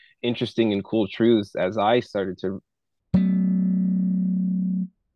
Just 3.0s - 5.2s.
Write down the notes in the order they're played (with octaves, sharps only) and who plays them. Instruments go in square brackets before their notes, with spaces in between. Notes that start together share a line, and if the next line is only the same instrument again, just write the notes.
[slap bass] F#3 A3 B3